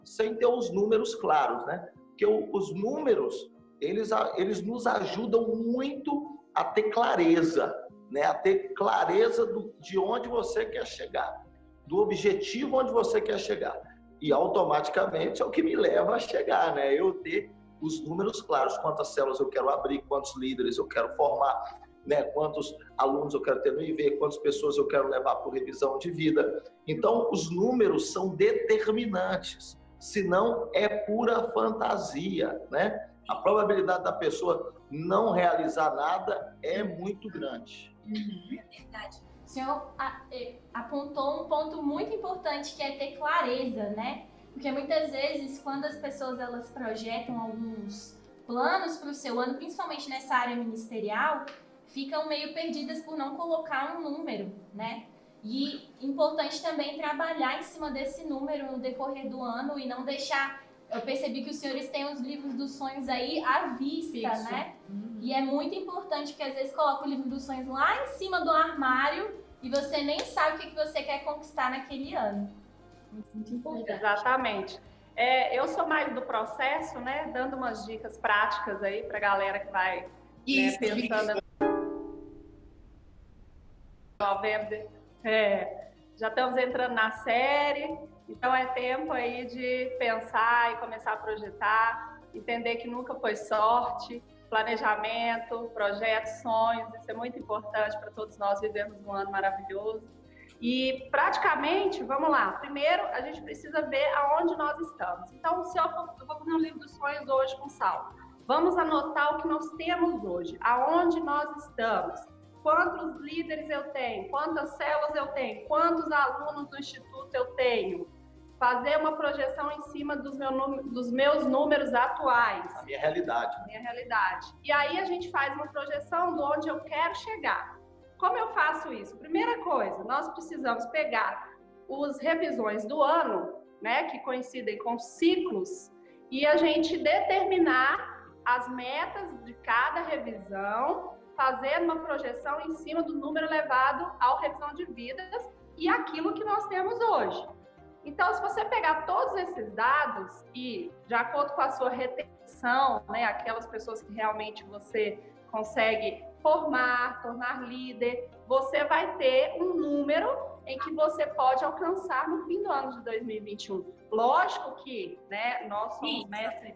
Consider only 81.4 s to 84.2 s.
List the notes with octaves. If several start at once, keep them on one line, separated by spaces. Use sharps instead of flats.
D4 E4 G4 G#4 G#5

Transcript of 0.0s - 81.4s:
sem ter os números claros, né? Porque os números, eles, eles nos ajudam muito a ter clareza, né? a ter clareza do, de onde você quer chegar, do objetivo onde você quer chegar. E automaticamente é o que me leva a chegar, né? Eu ter os números claros, quantas células eu quero abrir, quantos líderes eu quero formar, né? quantos alunos eu quero ter no IV, quantas pessoas eu quero levar por revisão de vida. Então, os números são determinantes, senão é pura fantasia, né? A probabilidade da pessoa não realizar nada é muito grande. Uhum. É verdade. O senhor apontou um ponto muito importante que é ter clareza, né? Porque muitas vezes, quando as pessoas elas projetam alguns planos para o seu ano, principalmente nessa área ministerial, ficam meio perdidas por não colocar um número, né? E importante também trabalhar em cima desse número no decorrer do ano e não deixar eu percebi que os senhores têm os livros dos sonhos aí à vista, Fixo. né? Uhum. E é muito importante porque às vezes coloca o livro dos sonhos lá em cima do armário e você nem sabe o que, você quer conquistar naquele ano. Muito importante. Exatamente. É, eu sou mais do processo, né? Dando umas dicas práticas aí para a galera que vai né, isso, né, pensando isso. em